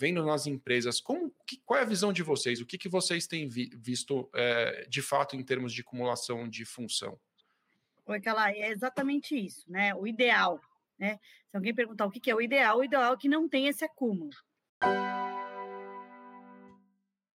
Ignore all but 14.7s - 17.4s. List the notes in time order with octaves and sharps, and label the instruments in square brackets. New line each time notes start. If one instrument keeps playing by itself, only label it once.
[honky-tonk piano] G3 B3 F#5 B5 G6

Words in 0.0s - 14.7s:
vendo nas empresas, como, que, qual é a visão de vocês? O que, que vocês têm vi, visto é, de fato em termos de acumulação de função? Oi, Cala, é exatamente isso, né? O ideal, né? Se alguém perguntar o que, é o ideal, o ideal é que não tenha esse acúmulo.